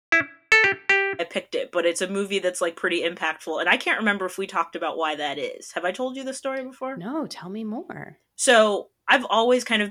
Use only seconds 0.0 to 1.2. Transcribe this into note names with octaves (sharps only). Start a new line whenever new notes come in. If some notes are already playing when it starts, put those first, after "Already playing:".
E4
A4
G4
G4